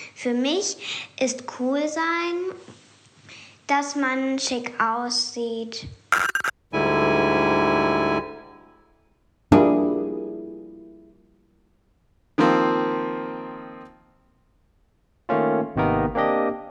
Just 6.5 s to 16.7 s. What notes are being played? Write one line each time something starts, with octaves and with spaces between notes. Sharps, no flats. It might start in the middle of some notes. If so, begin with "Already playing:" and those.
D2 G#2 D3 G3 E4 G#5
F3 G3 A#3 D4 E4 G#4
D#3 F3 A#3 C4
D#3 A3 A#3 C#4 F4
G#1 C3 D#3 A#3 B3 A#4
A#3 C4 D4 G4 D#5